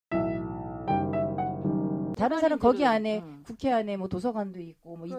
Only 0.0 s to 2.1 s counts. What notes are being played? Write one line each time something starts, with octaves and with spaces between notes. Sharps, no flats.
B1 A2 E3 E5
F#1 F#2 D#3 G3 G5
E5
F#5
F#1 F#2 D#3 G3